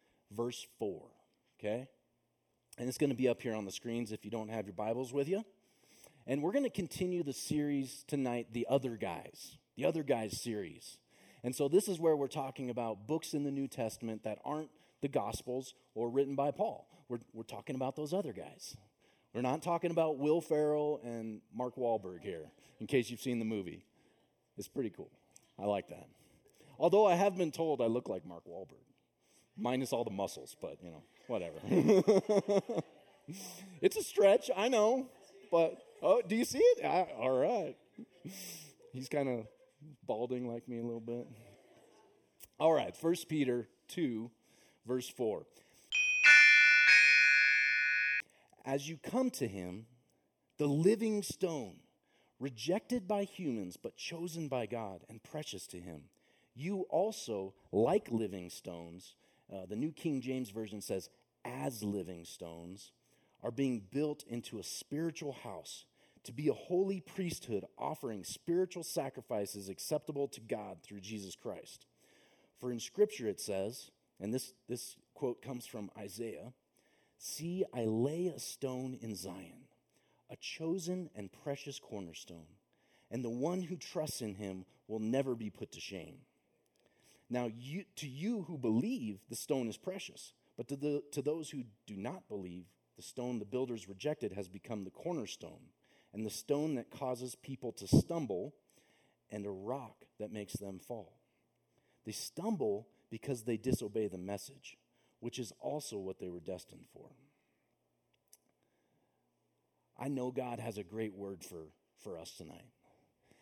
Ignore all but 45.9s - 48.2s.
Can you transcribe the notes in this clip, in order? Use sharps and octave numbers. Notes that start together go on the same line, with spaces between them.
D#7 G7
F#6 A6 A#6 C7 D7 E7
G#6 A#6 C#7 D#7